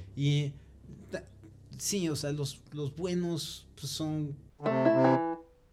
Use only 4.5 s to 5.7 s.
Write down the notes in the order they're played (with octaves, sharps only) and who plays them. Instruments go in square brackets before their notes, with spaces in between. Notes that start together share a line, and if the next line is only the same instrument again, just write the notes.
[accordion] D3
[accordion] C3 [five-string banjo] A3
[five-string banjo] E4
[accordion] C3
[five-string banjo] E3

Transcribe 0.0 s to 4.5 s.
Y sí, o sea, los, los buenos pues, son